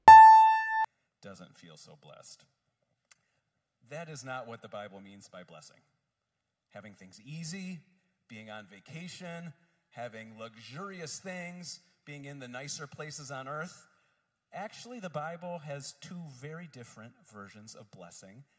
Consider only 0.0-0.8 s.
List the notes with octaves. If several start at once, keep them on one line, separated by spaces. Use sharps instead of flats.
A5